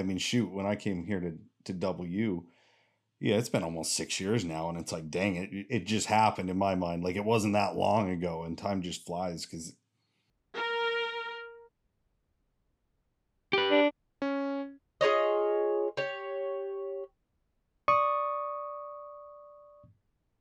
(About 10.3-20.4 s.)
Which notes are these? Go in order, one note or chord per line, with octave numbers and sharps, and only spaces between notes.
A#4
G4 B4
D4
C#4
F4 G#4 C#5 D#5
G4 C#5
D5 C#6 D#6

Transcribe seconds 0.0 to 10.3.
I mean, shoot, when I came here to to W, yeah, it's been almost six years now, and it's like, dang it, it just happened in my mind. Like it wasn't that long ago, and time just flies because,